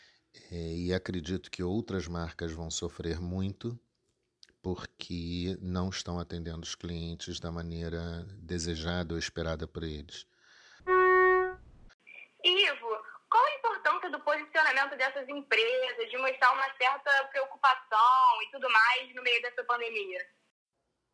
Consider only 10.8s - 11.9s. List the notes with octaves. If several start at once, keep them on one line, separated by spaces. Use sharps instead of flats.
F#4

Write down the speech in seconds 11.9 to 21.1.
Ivo, qual a importância do posicionamento dessas empresas, de mostrar uma certa preocupação e tudo mais no meio dessa pandemia?